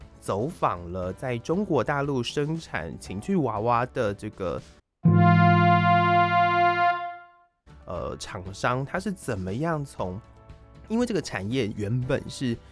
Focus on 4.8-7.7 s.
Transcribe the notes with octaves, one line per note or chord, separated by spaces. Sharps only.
G#2 E3 F4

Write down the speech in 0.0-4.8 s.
走访了在中国大陆生产情趣娃娃的这个。